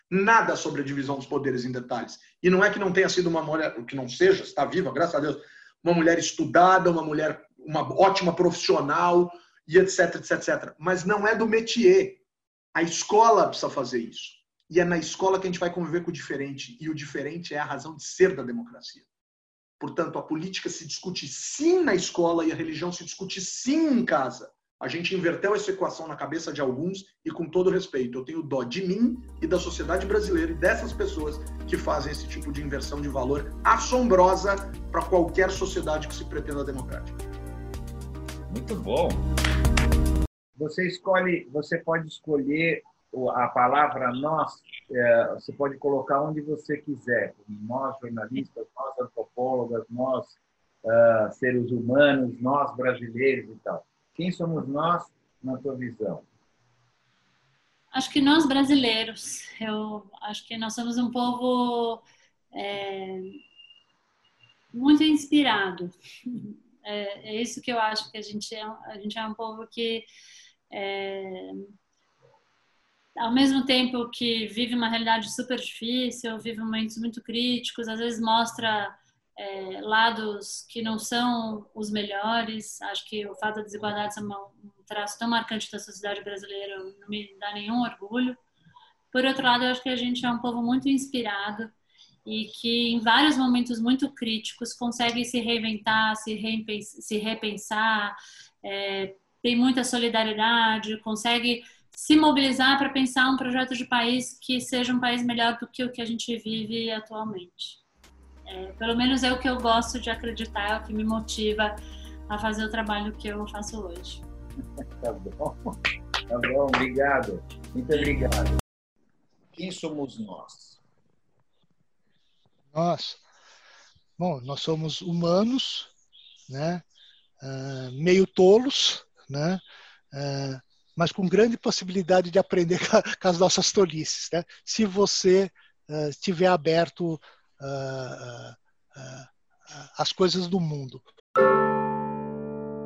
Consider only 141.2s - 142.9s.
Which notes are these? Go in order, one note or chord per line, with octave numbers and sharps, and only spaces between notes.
D2 G4 A4 C5 E6 F6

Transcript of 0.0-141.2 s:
Nada sobre a divisão dos poderes em detalhes. E não é que não tenha sido uma mulher, que não seja, está viva, graças a Deus, uma mulher estudada, uma mulher, uma ótima profissional e etc, etc, etc. Mas não é do métier. A escola precisa fazer isso. E é na escola que a gente vai conviver com o diferente. E o diferente é a razão de ser da democracia. Portanto, a política se discute sim na escola e a religião se discute sim em casa. A gente inverteu essa equação na cabeça de alguns e, com todo respeito, eu tenho dó de mim e da sociedade brasileira e dessas pessoas que fazem esse tipo de inversão de valor assombrosa para qualquer sociedade que se pretenda democrática. Muito bom. Você escolhe, você pode escolher a palavra nós, é, você pode colocar onde você quiser. Nós jornalistas, nós antropólogas, nós uh, seres humanos, nós brasileiros e tal. Quem somos nós na tua visão? Acho que nós brasileiros, eu acho que nós somos um povo é, muito inspirado. É, é, isso que eu acho que a gente é, a gente é um povo que é, ao mesmo tempo que vive uma realidade super difícil, vive momentos muito críticos, às vezes mostra é, lados que não são os melhores. Acho que o fato da desigualdade ser um traço tão marcante da sociedade brasileira não me dá nenhum orgulho. Por outro lado, eu acho que a gente é um povo muito inspirado e que em vários momentos muito críticos consegue se reinventar, se, repensar, se repensar é, tem muita solidariedade, consegue se mobilizar para pensar um projeto de país que seja um país melhor do que o que a gente vive atualmente. É, pelo menos é o que eu gosto de acreditar, é o que me motiva a fazer o trabalho que eu faço hoje. Tá bom, tá bom, obrigado. Muito obrigado. Quem somos nós? Nós? Bom, nós somos humanos, né? Uh, meio tolos, né? Uh, mas com grande possibilidade de aprender com as nossas tolices, né? Se você uh, estiver aberto às coisas do mundo.